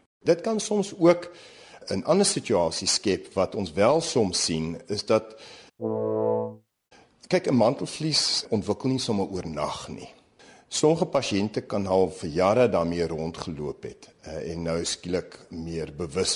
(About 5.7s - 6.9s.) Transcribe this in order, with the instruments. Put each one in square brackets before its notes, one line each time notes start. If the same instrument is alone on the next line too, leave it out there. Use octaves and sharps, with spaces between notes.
[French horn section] A2 B4